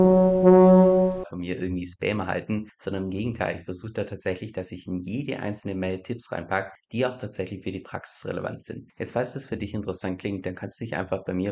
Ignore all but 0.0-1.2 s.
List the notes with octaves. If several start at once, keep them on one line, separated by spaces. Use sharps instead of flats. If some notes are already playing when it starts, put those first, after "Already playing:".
Already playing: F#3
F#3